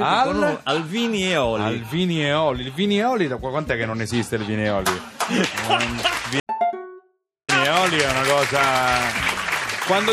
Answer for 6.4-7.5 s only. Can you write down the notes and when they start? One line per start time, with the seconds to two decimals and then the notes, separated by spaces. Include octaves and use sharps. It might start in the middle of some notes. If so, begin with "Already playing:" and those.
6.49 A5
6.61 F5
6.73 F#4